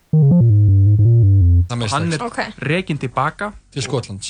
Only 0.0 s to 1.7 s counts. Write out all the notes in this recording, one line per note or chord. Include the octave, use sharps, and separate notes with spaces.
D#3
C#3
F3
A#2
G#2
G2
G#2
G#2
A#2
G2
F2